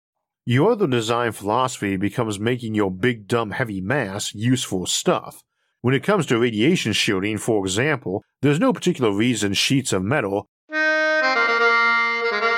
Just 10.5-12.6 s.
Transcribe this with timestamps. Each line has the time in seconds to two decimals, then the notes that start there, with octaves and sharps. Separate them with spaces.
10.72 D#4
11.22 C4
11.35 A#3
11.48 A#3
11.60 A#3
12.23 A#3
12.32 G#3
12.41 A#3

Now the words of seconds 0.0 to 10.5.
Your other design philosophy becomes making your big dumb heavy mass useful stuff. When it comes to radiation shielding, for example, there's no particular reason sheets of metal